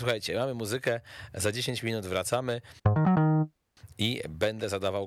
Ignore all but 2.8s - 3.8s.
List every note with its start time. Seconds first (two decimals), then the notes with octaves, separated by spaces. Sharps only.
2.86 G#2
2.96 D#3
3.06 F#3
3.17 D#3